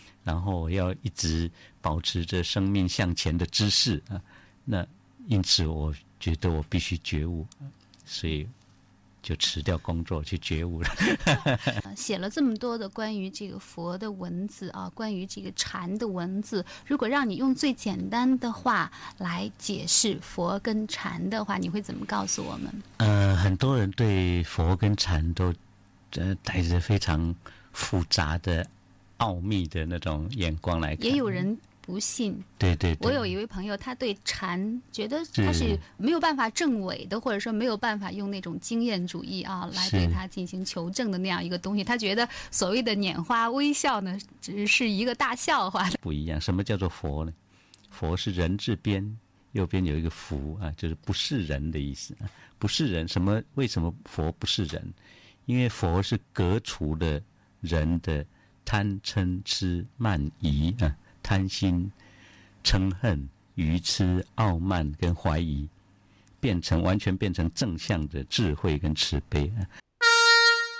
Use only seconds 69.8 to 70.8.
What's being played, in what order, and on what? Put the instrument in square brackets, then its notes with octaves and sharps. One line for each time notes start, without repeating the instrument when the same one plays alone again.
[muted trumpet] A#4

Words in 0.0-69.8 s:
然后我要一直保持着生命向前的姿势啊，那因此我觉得我必须觉悟，所以就辞掉工作去觉悟了。写了这么多的关于这个佛的文字啊，关于这个禅的文字，如果让你用最简单的话来解释佛跟禅的话，你会怎么告诉我们？呃，很多人对佛跟禅都呃带着非常。复杂的、奥秘的那种眼光来看，也有人不信。对对，我有一位朋友，他对禅觉得他是没有办法证伪的，或者说没有办法用那种经验主义啊来对他进行求证的那样一个东西。他觉得所谓的拈花微笑呢，只是一个大笑话。不一样，什么叫做佛呢？佛是人字边，右边有一个福啊，就是不是人的意思啊。不是人，什么？为什么佛不是人？因为佛是革除的。人的贪嗔痴慢疑啊，贪心、嗔恨、愚痴、傲慢跟怀疑，变成完全变成正向的智慧跟慈悲啊。